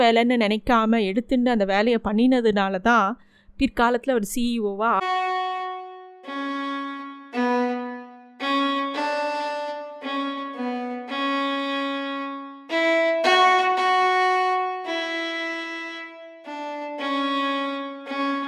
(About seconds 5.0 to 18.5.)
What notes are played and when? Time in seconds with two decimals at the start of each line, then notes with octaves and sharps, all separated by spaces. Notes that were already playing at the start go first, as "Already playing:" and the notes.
Already playing: F#4
6.25 C#4
7.33 B3
8.40 C#4
8.94 D4
10.02 C#4
10.55 B3
11.09 C#4
12.69 E4
13.24 F#4
13.77 F#4
14.85 E4
16.45 D4
16.99 C#4
18.06 C#4